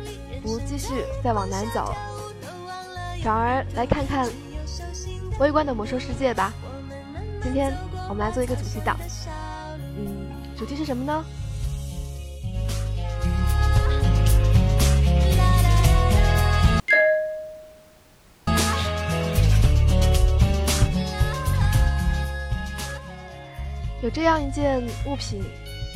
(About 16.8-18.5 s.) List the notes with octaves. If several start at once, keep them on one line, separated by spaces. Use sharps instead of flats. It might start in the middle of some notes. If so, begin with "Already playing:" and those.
D#5 G#6 C7